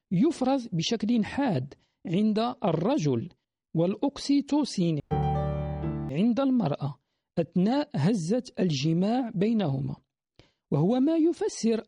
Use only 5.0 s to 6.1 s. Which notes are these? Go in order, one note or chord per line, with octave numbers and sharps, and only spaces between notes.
D2 D3 F#3 G5
G5
D5
D3 A3 E4